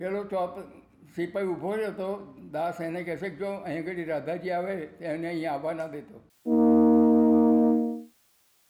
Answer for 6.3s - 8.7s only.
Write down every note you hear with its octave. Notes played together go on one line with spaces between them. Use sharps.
A#3 D#4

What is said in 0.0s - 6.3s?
પેલો ચોપ સિપાઈ ઊભો રહ્યો તો દાસ એને કહેશે કે જો અહીં આગળ રાધાજી આવે એને અહીંયા આવવા ના દેતો.